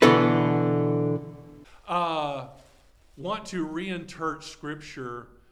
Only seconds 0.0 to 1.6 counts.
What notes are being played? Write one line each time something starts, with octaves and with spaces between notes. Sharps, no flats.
B2 D3 E3 B3 A4 B4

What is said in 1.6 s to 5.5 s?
uh, want to reinterpret Scripture